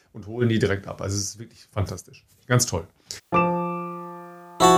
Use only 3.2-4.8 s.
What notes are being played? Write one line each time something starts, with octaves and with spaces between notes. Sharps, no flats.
F3 D6 E7
F3 E4 F#4 A5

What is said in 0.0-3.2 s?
und holen die direkt ab. Also es ist wirklich fantastisch. Ganz toll.